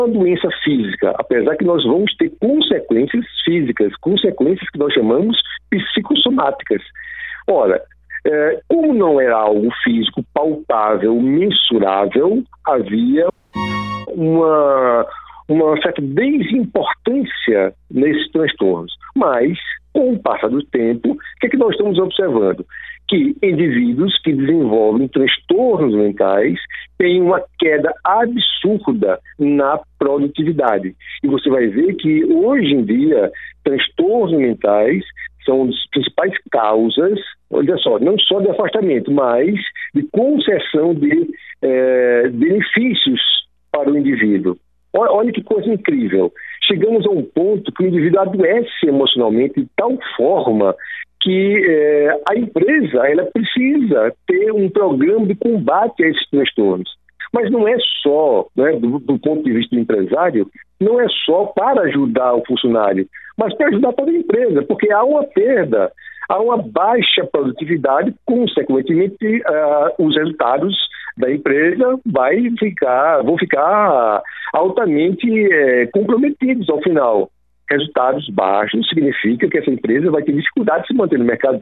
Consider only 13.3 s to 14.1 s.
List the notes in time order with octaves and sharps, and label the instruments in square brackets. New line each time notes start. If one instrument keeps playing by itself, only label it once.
[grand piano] G#1 [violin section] A#5 C#6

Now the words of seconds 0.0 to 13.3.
uma doença física, apesar que nós vamos ter consequências físicas, consequências que nós chamamos psicossomáticas. Ora, é, como não era algo físico palpável, mensurável, havia